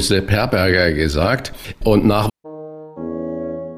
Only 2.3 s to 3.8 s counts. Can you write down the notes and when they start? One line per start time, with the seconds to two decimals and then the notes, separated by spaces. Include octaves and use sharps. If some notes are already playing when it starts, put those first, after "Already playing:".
2.45 D#3
2.97 E2 C#4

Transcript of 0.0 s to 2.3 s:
ich, Sepp Herberger gesagt. Und nach